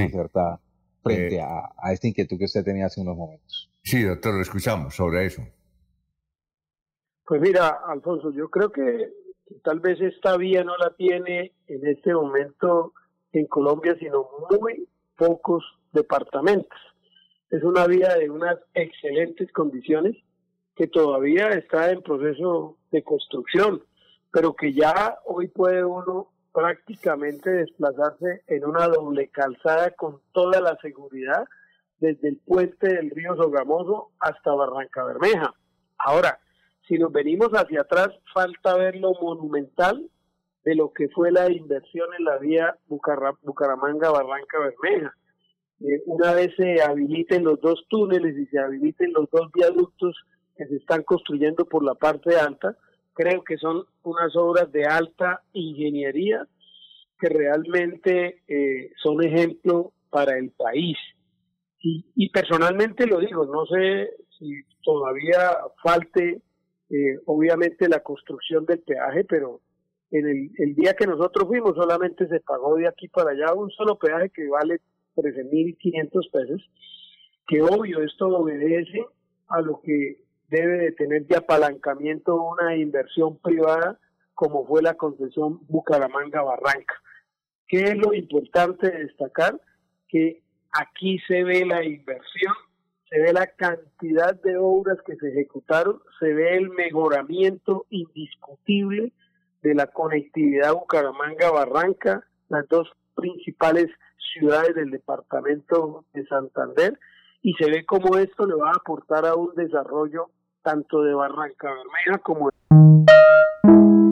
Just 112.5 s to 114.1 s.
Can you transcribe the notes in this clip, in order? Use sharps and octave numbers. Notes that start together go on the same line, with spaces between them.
D#3
D#5 F6
G#3 E4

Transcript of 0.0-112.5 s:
acertada frente eh, a, esta inquietud que usted tenía hace unos momentos. Sí, doctor, lo escuchamos sobre eso. Pues mira, Alfonso, yo creo que, tal vez esta vía no la tiene en este momento en Colombia, sino muy pocos departamentos. Es una vía de unas excelentes condiciones que todavía está en proceso de construcción, pero que ya hoy puede uno prácticamente desplazarse en una doble calzada con toda la seguridad desde el puente del río Sogamoso hasta Barranca Bermeja. Ahora, si nos venimos hacia atrás, falta ver lo monumental de lo que fue la inversión en la vía Bucaramanga-Barranca Bermeja. Eh, una vez se habiliten los dos túneles y se habiliten los dos viaductos que se están construyendo por la parte alta, creo que son unas obras de alta ingeniería que realmente eh, son ejemplo para el país. Y, personalmente lo digo, no sé si todavía falte, eh, obviamente, la construcción del peaje, pero en el, el, día que nosotros fuimos solamente se pagó de aquí para allá un solo peaje que vale 13.500 pesos, que obvio esto obedece a lo que debe de tener de apalancamiento una inversión privada como fue la concesión Bucaramanga-Barranca. ¿Qué es lo importante de destacar? Que aquí se ve la inversión se ve la cantidad de obras que se ejecutaron, se ve el mejoramiento indiscutible de la conectividad Bucaramanga-Barranca, las dos principales ciudades del departamento de Santander, y se ve cómo esto le va a aportar a un desarrollo tanto de Barranca Bermeja como